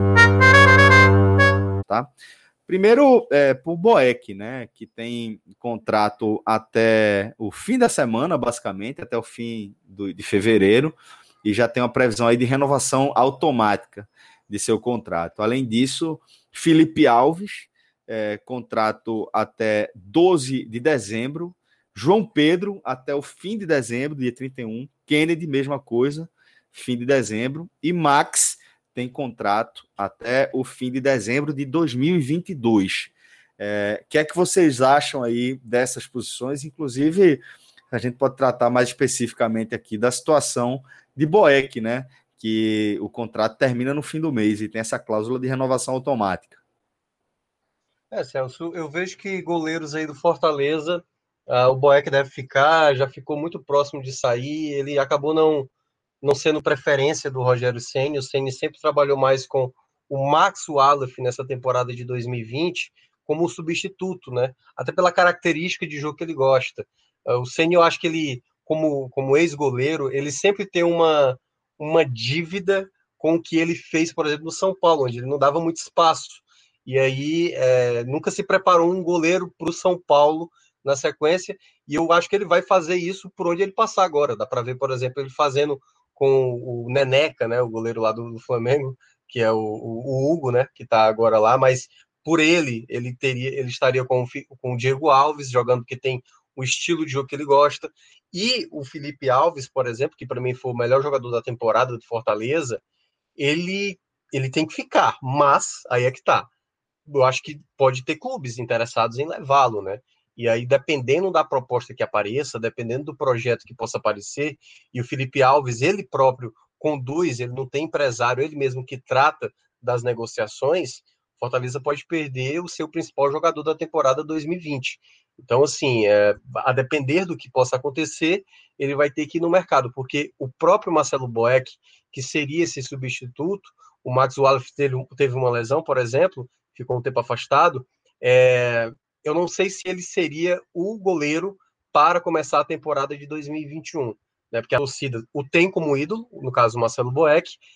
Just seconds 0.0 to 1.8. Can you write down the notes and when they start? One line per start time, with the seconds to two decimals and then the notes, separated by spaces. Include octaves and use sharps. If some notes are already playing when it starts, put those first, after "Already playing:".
Already playing: G2
0.17 A#4
0.41 C5
0.53 C#5
0.66 C5
0.78 C#5
0.90 C5
1.39 C#5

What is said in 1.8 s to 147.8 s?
tá? Primeiro, é, por Boeck, né, que tem contrato até o fim da semana, basicamente, até o fim do, de fevereiro, e já tem uma previsão aí de renovação automática de seu contrato. Além disso, Felipe Alves, é, contrato até 12 de dezembro, João Pedro até o fim de dezembro, dia 31, Kennedy, mesma coisa, fim de dezembro, e Max tem contrato até o fim de dezembro de 2022. É, o que é que vocês acham aí dessas posições? Inclusive, a gente pode tratar mais especificamente aqui da situação de Boeck, né? Que o contrato termina no fim do mês e tem essa cláusula de renovação automática. É, Celso, eu vejo que goleiros aí do Fortaleza, uh, o Boeck deve ficar, já ficou muito próximo de sair, ele acabou não não sendo preferência do Rogério Ceni. O Ceni sempre trabalhou mais com o Max Wallace nessa temporada de 2020 como substituto, né? Até pela característica de jogo que ele gosta. Ah, o Ceni, eu acho que ele, como, como ex-goleiro, ele sempre tem uma, uma dívida com o que ele fez, por exemplo, no São Paulo, onde ele não dava muito espaço. E aí é, nunca se preparou um goleiro para o São Paulo na sequência, e eu acho que ele vai fazer isso por onde ele passar agora. Dá para ver, por exemplo, ele fazendo com o Neneca, né, o goleiro lá do, do Flamengo, que é o, o, Hugo, né, que está agora lá, mas por ele, ele teria, ele estaria com, com o Diego Alves jogando porque tem o estilo de jogo que ele gosta. E o Felipe Alves, por exemplo, que para mim foi o melhor jogador da temporada do Fortaleza, ele ele tem que ficar, mas aí é que tá. Eu acho que pode ter clubes interessados em levá-lo, né? E aí, dependendo da proposta que apareça, dependendo do projeto que possa aparecer, e o Felipe Alves, ele próprio conduz, ele não tem empresário, ele mesmo que trata das negociações, Fortaleza pode perder o seu principal jogador da temporada 2020. Então, assim, é, a depender do que possa acontecer, ele vai ter que ir no mercado, porque o próprio Marcelo Boeck, que seria esse substituto, o Max Wallace teve, teve uma lesão, por exemplo, ficou um tempo afastado, é, eu não sei se ele seria o goleiro para começar a temporada de 2021, né? Porque a torcida o tem como ídolo, no caso o Marcelo Boeck,